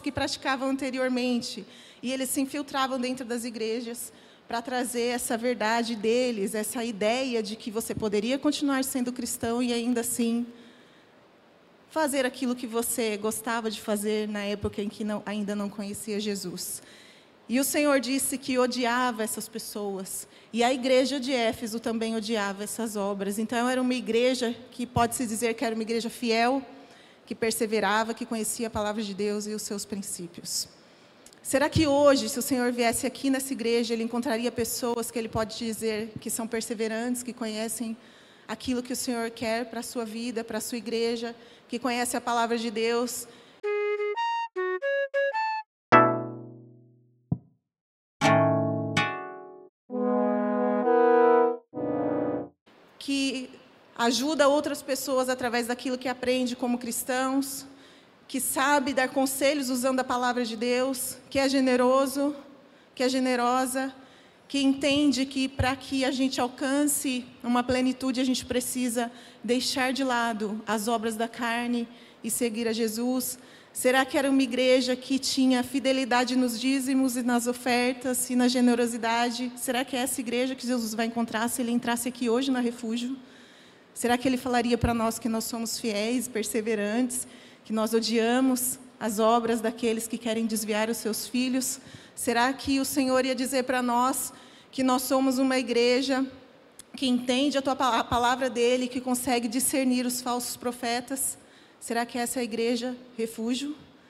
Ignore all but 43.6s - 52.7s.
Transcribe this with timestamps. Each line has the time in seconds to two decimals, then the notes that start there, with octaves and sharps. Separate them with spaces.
43.64 G#4
43.98 G#4
44.16 A#5
44.56 F#4
44.82 C#5
45.14 C#5
45.33 A5
45.92 B2 A3 D4 E4 A4 E5
48.21 A2 D#3 A3 C#4
48.97 F#4 G#4 D5 E5 F#5 G#5
49.92 G#3 B3
50.84 B3 E4 A#4
51.76 F2 A#2 C#3 B3 D4 D#4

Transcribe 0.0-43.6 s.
que praticavam anteriormente. E eles se infiltravam dentro das igrejas para trazer essa verdade deles, essa ideia de que você poderia continuar sendo cristão e ainda assim fazer aquilo que você gostava de fazer na época em que não, ainda não conhecia Jesus. E o Senhor disse que odiava essas pessoas. E a igreja de Éfeso também odiava essas obras. Então, era uma igreja que pode-se dizer que era uma igreja fiel, que perseverava, que conhecia a palavra de Deus e os seus princípios. Será que hoje, se o Senhor viesse aqui nessa igreja, ele encontraria pessoas que ele pode dizer que são perseverantes, que conhecem aquilo que o Senhor quer para a sua vida, para a sua igreja, que conhecem a palavra de Deus,